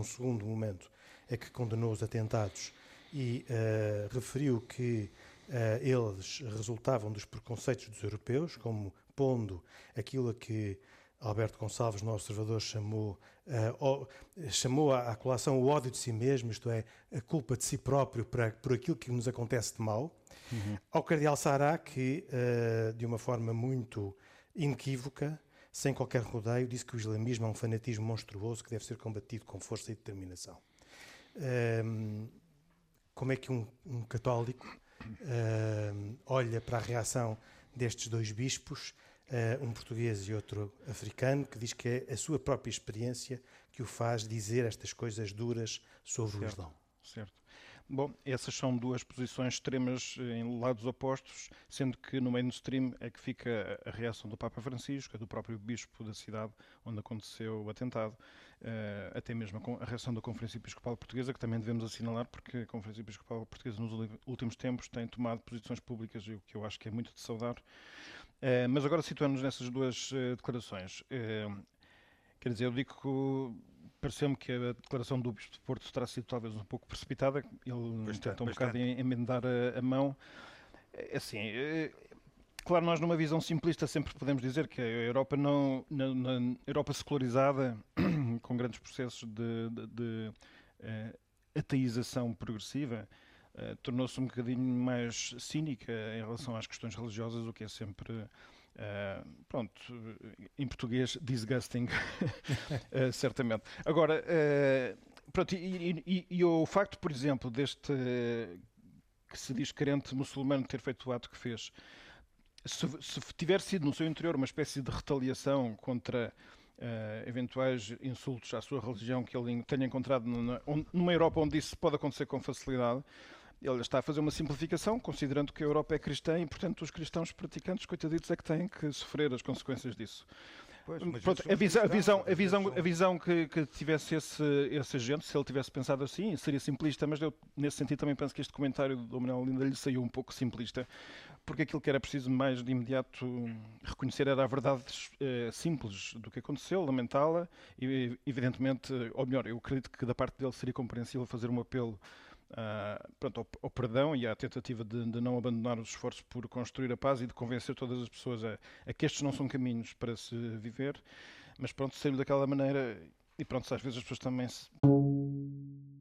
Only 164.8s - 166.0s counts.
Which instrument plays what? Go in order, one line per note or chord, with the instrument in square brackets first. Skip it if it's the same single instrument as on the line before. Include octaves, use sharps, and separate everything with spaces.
[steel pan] C#3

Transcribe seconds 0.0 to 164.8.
segundo momento é que condenou os atentados e eh, referiu que eles resultavam dos preconceitos dos europeus, como pondo aquilo a que Alberto Gonçalves, no Observador, chamou, uh, chamou à, colação o ódio de si mesmo, isto é, a culpa de si próprio para, por aquilo que nos acontece de mal. Uhum. Ao Cardeal Sará, que, uh, de uma forma muito inequívoca, sem qualquer rodeio, disse que o islamismo é um fanatismo monstruoso que deve ser combatido com força e determinação. Um, como é que um, um católico uh, olha para a reação destes dois bispos, uh, um português e outro africano, que diz que é a sua própria experiência que o faz dizer estas coisas duras sobre certo, o Islão. Certo. Bom, essas são duas posições extremas eh, em lados opostos, sendo que no mainstream é que fica a reação do Papa Francisco, do próprio bispo da cidade onde aconteceu o atentado, eh, até mesmo a reação da Conferência Episcopal Portuguesa, que também devemos assinalar, porque a Conferência Episcopal Portuguesa nos últimos tempos tem tomado posições públicas, o que eu acho que é muito de saudar. Eh, mas agora situando-nos nessas duas declarações. Quer dizer, eu digo que pareceu-me que a declaração do Bispo de Porto terá sido talvez um pouco precipitada. Ele bastante, tentou um bocado emendar a, a mão. É, assim, é, claro, nós numa visão simplista sempre podemos dizer que a Europa não, na, na Europa secularizada, com grandes processos de, de, de uh, ateização progressiva, uh, tornou-se um bocadinho mais cínica em relação às questões religiosas, o que é sempre Uh, pronto, em português, disgusting, uh, certamente. Agora, uh, pronto, e, e, e, o facto, por exemplo, deste que se diz crente muçulmano ter feito o ato que fez, se, se tiver sido no seu interior uma espécie de retaliação contra eventuais insultos à sua religião que ele tenha encontrado numa, numa Europa onde isso pode acontecer com facilidade, ele está a fazer uma simplificação, considerando que a Europa é cristã e, portanto, os cristãos praticantes, coitaditos, é que têm que sofrer as consequências disso. Pois, Pronto, a, visão, a, visão, a, visão, a visão que, que tivesse esse, esse agente, se ele tivesse pensado assim, seria simplista, mas eu, nesse sentido, também penso que este comentário do Manuel Linda lhe saiu um pouco simplista, porque aquilo que era preciso mais de imediato reconhecer era a verdade eh, simples do que aconteceu, lamentá-la, e, evidentemente, ou melhor, eu acredito que da parte dele seria compreensível fazer um apelo uh, pronto, ao, ao, perdão e à tentativa de, de, não abandonar os esforços por construir a paz e de convencer todas as pessoas a, a que estes não são caminhos para se viver, mas pronto, saindo daquela maneira e pronto, às vezes as pessoas também,